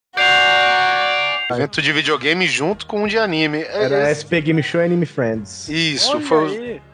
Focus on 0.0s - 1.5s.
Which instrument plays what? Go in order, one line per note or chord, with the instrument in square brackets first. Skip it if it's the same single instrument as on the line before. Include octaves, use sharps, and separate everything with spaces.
[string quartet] F#4 [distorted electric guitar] D5 G#5 [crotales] G6 C7 F7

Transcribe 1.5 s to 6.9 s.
evento de videogame junto com um de anime. É- Era é- SP Game Show e Anime Friends. Isso, Olha foi, os- aí.